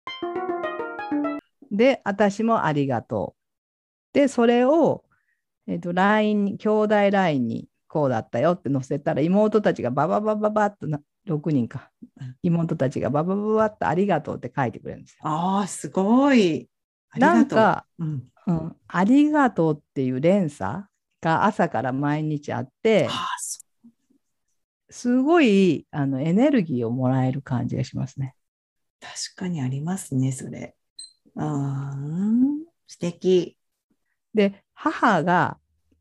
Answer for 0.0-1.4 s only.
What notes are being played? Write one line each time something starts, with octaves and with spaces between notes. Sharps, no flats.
C6
F4
F#4
F4
D#5
A#4
G#5
D4
E5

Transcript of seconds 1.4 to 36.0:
で、私もありがとう。で、それを、えっ、と、LINE に、兄弟 LINE にこうだったよって載せたら、妹たちがバババババッとな、6人かうん。妹たちがバババババッとありがとうって書いてくれるんですよ。ああ、すごい。なん。か、うん、うん、ありがとうっていう連鎖が朝から毎日あってすごいあのエネルギーをもらえる感じがしますね。確かにありますね、それ。素敵。で、母が